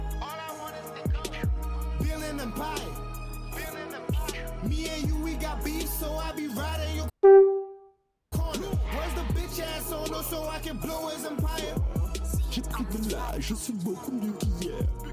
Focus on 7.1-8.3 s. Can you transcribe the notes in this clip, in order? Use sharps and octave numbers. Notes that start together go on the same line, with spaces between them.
G4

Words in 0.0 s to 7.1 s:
all I want is take over, building empire.